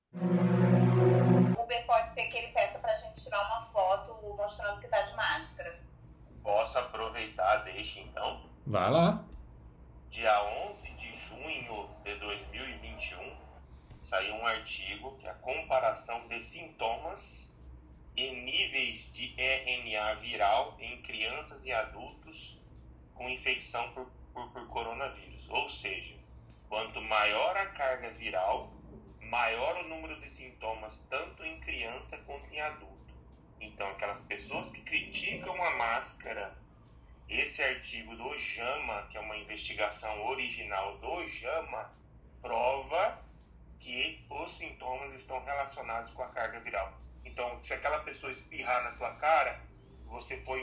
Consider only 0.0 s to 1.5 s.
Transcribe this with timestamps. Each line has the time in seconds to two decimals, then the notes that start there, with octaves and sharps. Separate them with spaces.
0.11 B2 F3 F#3